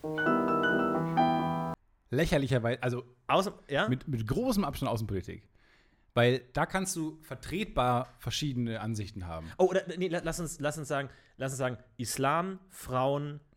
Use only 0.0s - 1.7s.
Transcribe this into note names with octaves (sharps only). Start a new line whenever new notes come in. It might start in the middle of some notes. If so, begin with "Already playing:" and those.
D#3
F#6
G3 B3 E4 E6
D#3 E6
F#6
G3 B3 E4
E6
E3
B3 E4 G5
E3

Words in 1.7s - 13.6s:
Lächerlicherweise, also Außen, ja? mit, mit großem Abstand Außenpolitik. Weil da kannst du vertretbar verschiedene Ansichten haben. Oh, oder, nee, la- lass uns, lass uns sagen, lass uns sagen, Islam, Frauen